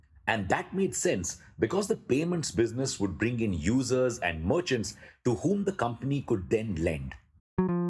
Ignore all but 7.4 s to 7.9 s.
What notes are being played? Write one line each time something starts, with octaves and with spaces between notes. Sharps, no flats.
F#3
F3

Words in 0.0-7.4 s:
And that made sense because the payments business would bring in users and merchants to whom the company could then lend.